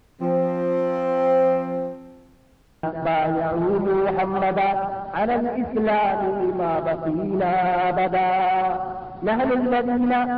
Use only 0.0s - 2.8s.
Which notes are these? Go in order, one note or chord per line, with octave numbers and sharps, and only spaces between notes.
F3 C4